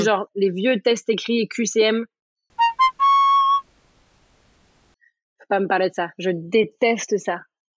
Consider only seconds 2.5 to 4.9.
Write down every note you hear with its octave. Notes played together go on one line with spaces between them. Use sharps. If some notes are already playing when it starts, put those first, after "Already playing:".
A#5
C6
C#6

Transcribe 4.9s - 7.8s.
Faut pas me parler de ça. Je déteste ça